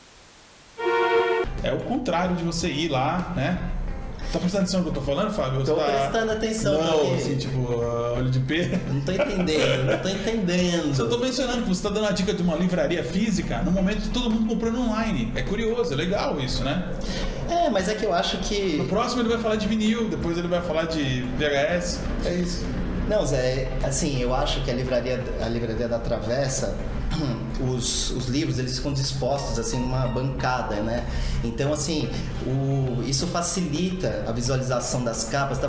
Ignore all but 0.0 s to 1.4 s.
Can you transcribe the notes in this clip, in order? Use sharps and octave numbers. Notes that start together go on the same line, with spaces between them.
F4 F#4 A#4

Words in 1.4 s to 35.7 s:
é o contrário de você ir lá, né? Tá prestando atenção no que eu tô falando, Fábio? Tô tá... prestando atenção, Não, porque- assim, tipo, ah, olho de pé. Não tô entendendo, não tô entendendo. Eu tô mencionando que você tá dando a dica de uma livraria física no momento que todo mundo comprando online. É curioso, é legal isso, né? É, mas é que eu acho que. No próximo ele vai falar de vinil, depois ele vai falar de VHS. É isso. Não, Zé, assim, eu acho que a livraria, a livraria da Travessa, os, os livros eles ficam dispostos assim numa bancada, né? Então, assim, o, isso facilita a visualização das capas, tá?